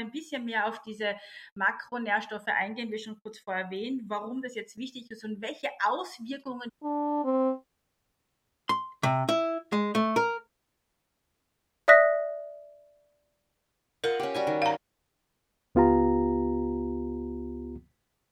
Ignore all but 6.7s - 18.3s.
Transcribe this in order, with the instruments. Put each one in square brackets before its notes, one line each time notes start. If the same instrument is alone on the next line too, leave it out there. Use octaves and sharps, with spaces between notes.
[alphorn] D4
C4
[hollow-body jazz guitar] C6
C3
E4
G#3
A3
A#4
[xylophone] D5 E5 D#6 F#6 A#6 B6
[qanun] F4 D#5 F#5 [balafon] A#4
[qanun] C#4 G4
G3 F#4 G#5
D#3
[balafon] F5 A#5
[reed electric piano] C#2 B3 F4 G4 A#5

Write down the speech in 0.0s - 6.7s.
ein bisschen mehr auf diese Makronährstoffe eingehen, wie schon kurz vorher erwähnt, warum das jetzt wichtig ist und welche Auswirkungen